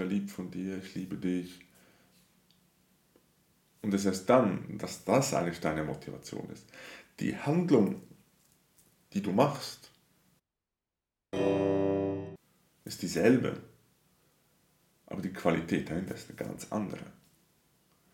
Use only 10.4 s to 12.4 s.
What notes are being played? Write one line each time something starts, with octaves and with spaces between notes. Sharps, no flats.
G2 B2 E3